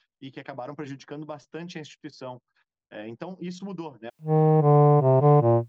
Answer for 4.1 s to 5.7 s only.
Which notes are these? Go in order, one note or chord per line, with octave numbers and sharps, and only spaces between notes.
D#3
D3
C3
D3
A#2